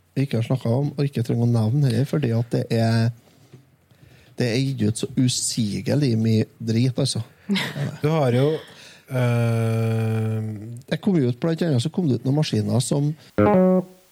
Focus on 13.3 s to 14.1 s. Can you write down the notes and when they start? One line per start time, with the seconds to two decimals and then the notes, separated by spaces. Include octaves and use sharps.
13.38 G#2
13.46 G#3
13.54 F#3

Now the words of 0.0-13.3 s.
vi ikke har snakka om, og ikke trenger å nevne heller, fordi at det er det er gitt ut så usigelig mye drit, altså. Du har jo eh, Det kom ut blant annet så kom det ut noen maskiner som,